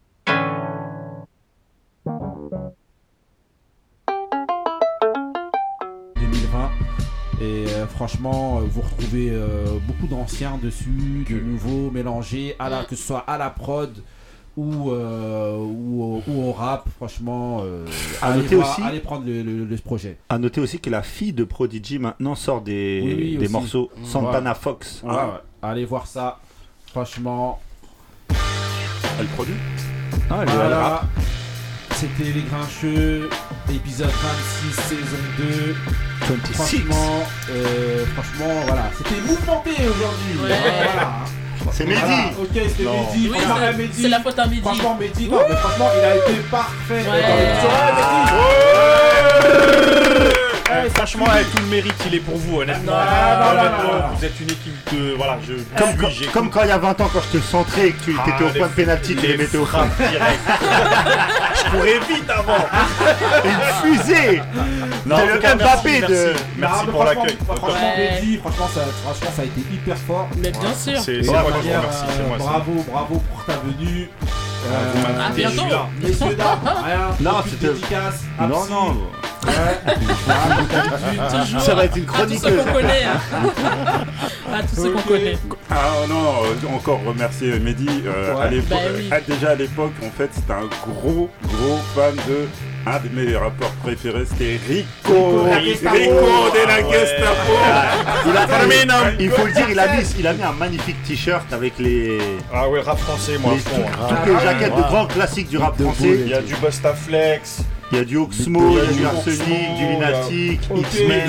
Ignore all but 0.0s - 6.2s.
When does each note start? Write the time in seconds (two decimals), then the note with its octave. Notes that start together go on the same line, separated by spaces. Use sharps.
0.27 A2 D3 E3 C#4 B4 C#5
2.06 D#3 A#3
2.19 C#2 F#2 C#3 G3
2.33 D2
2.52 C#2 F#3
4.08 G4
4.32 C#4
4.49 F4
4.66 E4
4.81 E5
5.02 A3
5.15 C#4
5.35 F4
5.54 G5
5.81 F#3